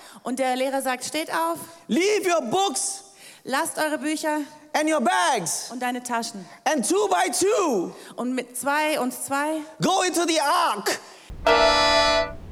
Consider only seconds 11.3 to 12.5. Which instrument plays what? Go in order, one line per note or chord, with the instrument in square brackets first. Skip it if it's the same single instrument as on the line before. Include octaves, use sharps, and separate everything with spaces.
[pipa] E3 A#3 [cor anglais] D4 [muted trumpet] B4 [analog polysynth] E5